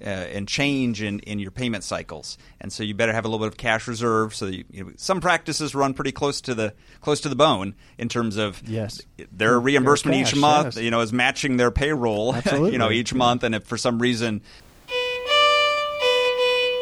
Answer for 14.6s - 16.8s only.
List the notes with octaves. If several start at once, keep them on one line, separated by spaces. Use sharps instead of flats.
B4
D5
B4
B4